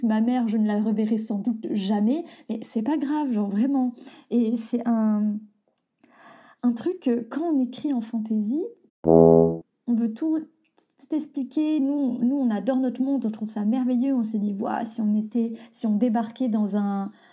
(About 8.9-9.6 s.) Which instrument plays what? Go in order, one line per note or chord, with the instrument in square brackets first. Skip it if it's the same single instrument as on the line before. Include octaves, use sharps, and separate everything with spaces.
[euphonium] E2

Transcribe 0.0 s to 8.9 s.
Ma mère, je ne la reverrai sans doute jamais, mais c'est pas grave, genre vraiment. Et c'est un, un truc que quand on écrit en fantaisie,